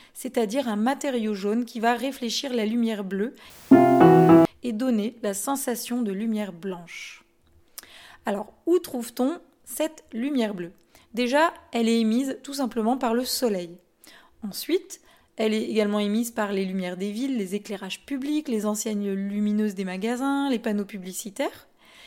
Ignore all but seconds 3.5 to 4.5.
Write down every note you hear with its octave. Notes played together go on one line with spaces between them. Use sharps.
C3 F4
E3 F#4
E3 E4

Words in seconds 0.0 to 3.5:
c'est-à-dire un matériau jaune qui va réfléchir la lumière bleue